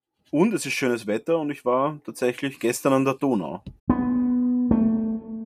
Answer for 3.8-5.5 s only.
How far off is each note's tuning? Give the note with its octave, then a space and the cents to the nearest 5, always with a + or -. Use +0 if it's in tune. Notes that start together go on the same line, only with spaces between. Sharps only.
B3 +5
A3 +15